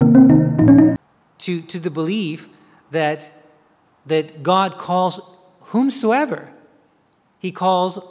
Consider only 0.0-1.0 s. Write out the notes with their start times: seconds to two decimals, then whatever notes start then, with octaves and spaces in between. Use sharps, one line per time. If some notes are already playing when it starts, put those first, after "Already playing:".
0.01 C3 D#3 A#3
0.15 C4
0.29 C3 D#3 D#4
0.59 A#2 F3 D#4
0.68 C#4
0.78 D#4